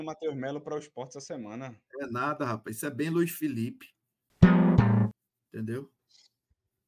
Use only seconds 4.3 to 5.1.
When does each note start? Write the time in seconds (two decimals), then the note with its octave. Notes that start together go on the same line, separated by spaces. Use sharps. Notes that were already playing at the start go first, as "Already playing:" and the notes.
4.42 F3 G3 G#3 B3
4.78 A2 G3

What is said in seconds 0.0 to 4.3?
o Matheus Melo para o esporte essa semana. É nada, rapaz. Isso é bem Luiz Felipe.